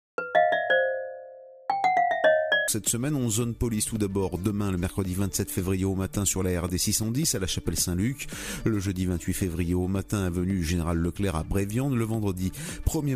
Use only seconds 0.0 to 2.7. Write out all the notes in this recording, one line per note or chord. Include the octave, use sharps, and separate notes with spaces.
B4
D#5 F5
D5 E5
C5 D5
G5
F#5
F5
E5
C#5 D#5
D5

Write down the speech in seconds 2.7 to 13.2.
cette semaine. En zone police tout d'abord, demain le mercredi 27 février au matin sur la RD 610 à la chapelle Saint-Luc. Le jeudi 28 février au matin avenue Général Leclerc à Bréviande. Le vendredi 1er